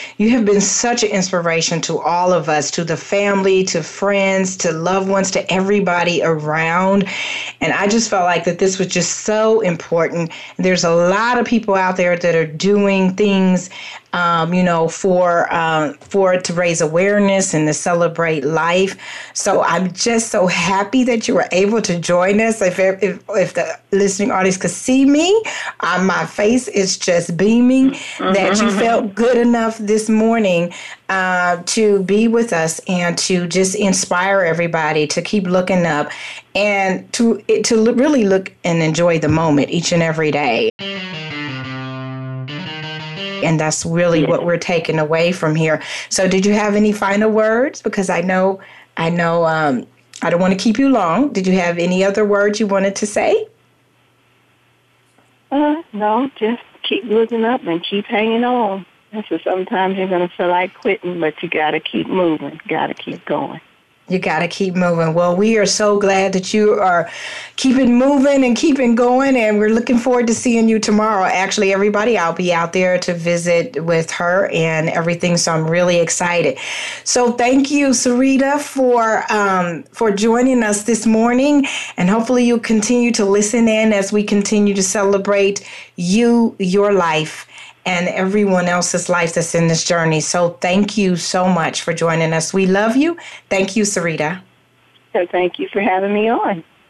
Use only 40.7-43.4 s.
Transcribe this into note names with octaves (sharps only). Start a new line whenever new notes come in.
G3
F#3
D#3
D3
C3
C3
D3
F#3
D#3
D#3
D#3
G3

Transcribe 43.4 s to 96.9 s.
And that's really what we're taking away from here. So, did you have any final words? Because I know, I know, um, I don't want to keep you long. Did you have any other words you wanted to say? Uh, no, just keep looking up and keep hanging on. So sometimes you're going to feel like quitting, but you got to keep moving, got to keep going you got to keep moving. Well, we are so glad that you are keeping moving and keeping going, and we're looking forward to seeing you tomorrow. Actually, everybody, I'll be out there to visit with her and everything, so I'm really excited. So, thank you, Sarita, for um, for joining us this morning, and hopefully, you'll continue to listen in as we continue to celebrate you, your life and everyone else's life that's in this journey. So thank you so much for joining us. We love you. Thank you, Sarita. So thank you for having me on.